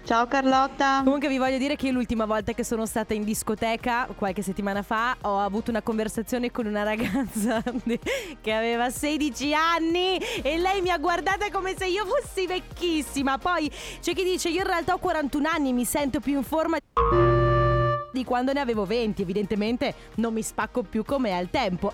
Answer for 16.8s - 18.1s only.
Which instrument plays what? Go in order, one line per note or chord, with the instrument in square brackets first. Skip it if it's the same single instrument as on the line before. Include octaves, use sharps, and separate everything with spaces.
[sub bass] A1 [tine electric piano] A#4 [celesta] C6 C#6 D#6
[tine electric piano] B2 [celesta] F4 [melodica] D5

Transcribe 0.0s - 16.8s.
Ciao Carlotta. Comunque vi voglio dire che l'ultima volta che sono stata in discoteca, qualche settimana fa, ho avuto una conversazione con una ragazza che aveva 16 anni e lei mi ha guardata come se io fossi vecchissima. Poi c'è chi dice io in realtà ho 41 anni, mi sento più in forma